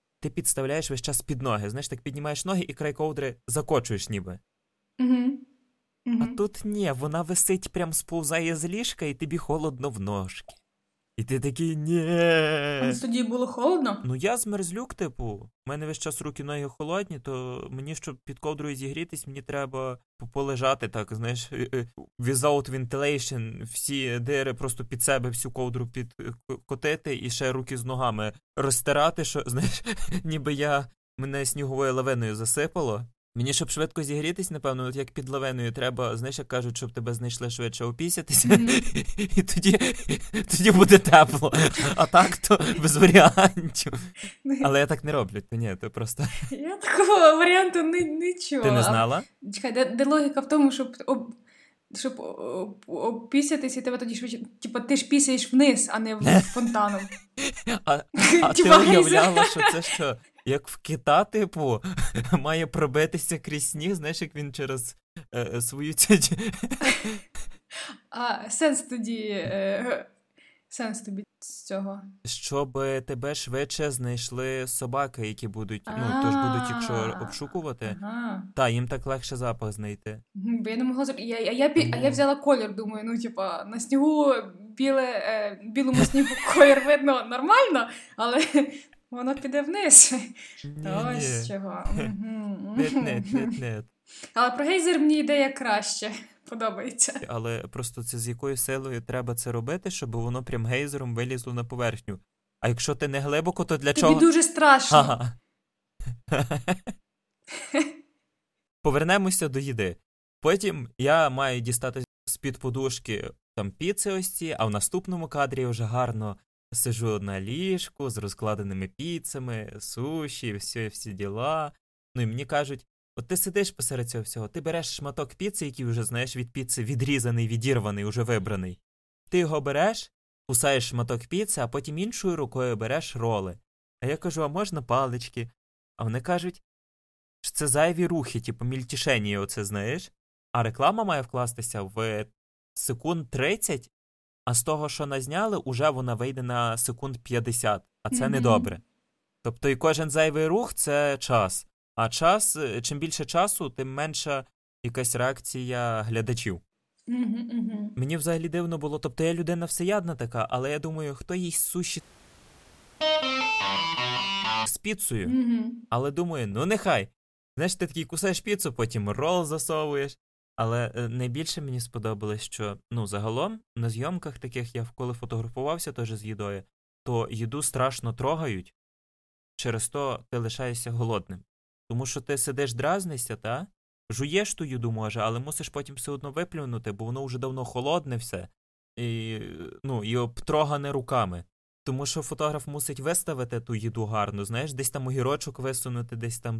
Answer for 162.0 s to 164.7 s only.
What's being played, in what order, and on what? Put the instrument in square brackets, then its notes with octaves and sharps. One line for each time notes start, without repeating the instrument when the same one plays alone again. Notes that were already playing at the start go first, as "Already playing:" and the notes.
[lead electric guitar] D#4
C4
A4
G2
E3
B2
G3
A2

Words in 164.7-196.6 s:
з піцею? Але думаю, ну нехай. Знаєш, ти такий кусаєш піцу, потім рол засовуєш. Але е, найбільше мені сподобалось, що ну загалом на зйомках таких я коли фотографувався теж з їдою, то їду страшно трогають, через то ти лишаєшся голодним. Тому що ти сидиш дразнишся, та? Жуєш ту їду може, але мусиш потім все одно виплюнути, бо воно вже давно холодне все, і, ну, і обтрогане руками. Тому що фотограф мусить виставити ту їду гарно, знаєш, десь там огірочок висунути, десь там